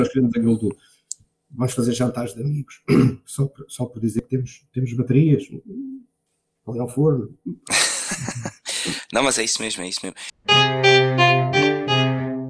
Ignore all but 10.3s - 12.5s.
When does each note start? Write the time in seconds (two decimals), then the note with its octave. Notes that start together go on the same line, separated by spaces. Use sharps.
10.48 C3 G#4
10.84 G4
11.18 F4
11.53 D3 G4
11.88 C3 G#4